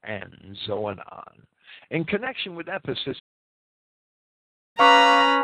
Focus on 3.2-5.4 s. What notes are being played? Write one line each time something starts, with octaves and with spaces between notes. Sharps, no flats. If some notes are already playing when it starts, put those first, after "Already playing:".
C#4 B4 F5 A#5 C#6 D6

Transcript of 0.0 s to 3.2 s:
N, Xoanon, in connection with Ephesus